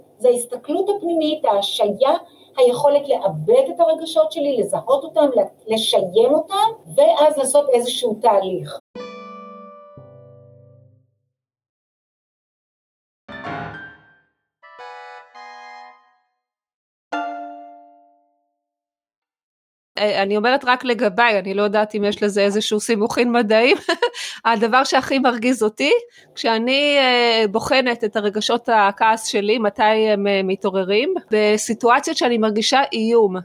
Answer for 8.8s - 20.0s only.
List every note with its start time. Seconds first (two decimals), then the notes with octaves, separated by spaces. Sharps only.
8.95 G3 A3 B4 D5
9.97 G#2 C3
13.28 C2 A6
13.44 D#1 A1 D2 G#2 F5 C#6
13.74 G6
14.63 D5 E5 B5
14.79 B4 F#5 G#5
15.35 B3 D#5 G#5 C6 C7
17.12 D4 F5 A5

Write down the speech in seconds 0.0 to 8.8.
זה ההסתכלות הפנימית, ההשעיה, היכולת לעבד את הרגשות שלי, לזהות אותם, לשיים אותם, ואז לעשות איזשהו תהליך.